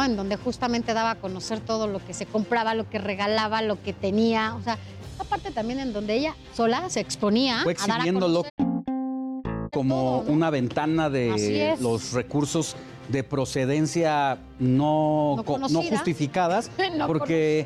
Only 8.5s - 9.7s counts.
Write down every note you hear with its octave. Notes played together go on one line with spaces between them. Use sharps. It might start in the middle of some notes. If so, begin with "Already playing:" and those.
F3 A#3 C4 C#4
C4
A1